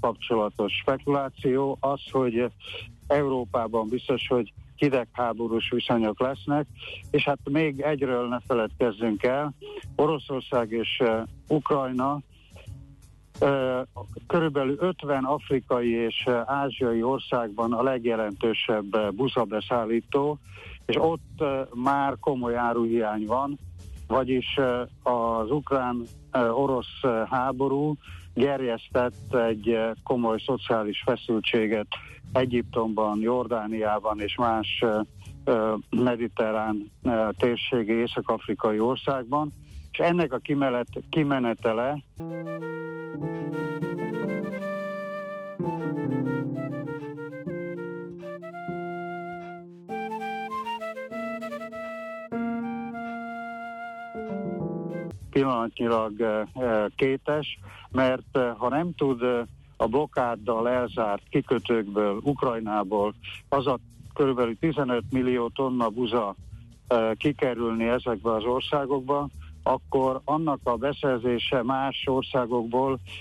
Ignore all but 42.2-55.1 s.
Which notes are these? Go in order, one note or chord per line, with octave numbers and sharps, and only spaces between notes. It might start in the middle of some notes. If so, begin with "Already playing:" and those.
Already playing: E3
C5
D5
A#4
D3
E3 A4
D3
A#4
E3
F3 A#4
A4
A3
A#4
G3
C5
D5
C5
D5
F3
E3 A5
A#4
D3
A4
C3
A4
D3 A#4
E5
D5
A#4
A4
A#4
C5
F3 C5 D5
A#4
D5
E5
F5
F3
A3 G5
A5
G5
C6
A#5
E5
C5
A#3 E5
E5
D5
E5
E5
A#3 F5
G5
F5
A3
G3
F3
E3
C5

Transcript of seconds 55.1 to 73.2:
pillanatnyilag kétes, mert ha nem tud a blokkáddal elzárt kikötőkből, Ukrajnából az a körülbelül 15 millió tonna buza kikerülni ezekbe az országokba, akkor annak a beszerzése más országokból